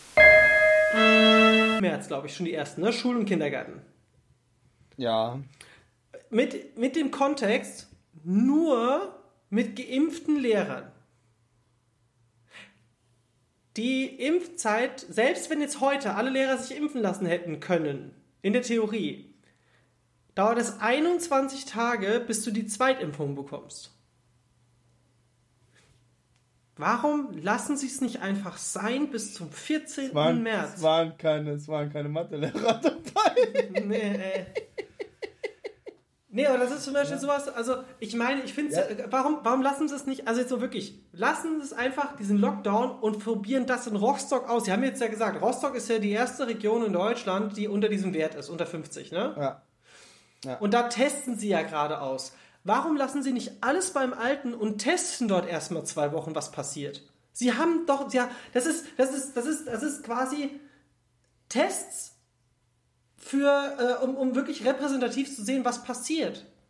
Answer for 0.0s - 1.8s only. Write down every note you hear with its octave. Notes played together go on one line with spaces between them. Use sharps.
D#5 G#6 C7
A3 E5